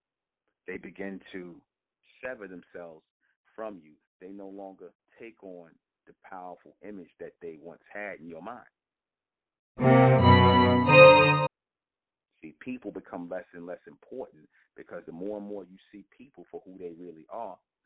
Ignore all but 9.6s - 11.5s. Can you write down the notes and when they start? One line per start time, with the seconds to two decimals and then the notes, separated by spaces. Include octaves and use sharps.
9.80 C3 A#3
10.21 F#2 B2 B5
10.87 D3 C5 A#5 D#6